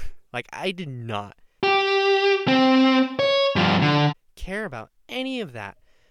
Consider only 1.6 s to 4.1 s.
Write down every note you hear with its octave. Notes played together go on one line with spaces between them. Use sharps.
G4
C4
C#5
G2 F3
D3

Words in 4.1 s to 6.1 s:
care about any of that.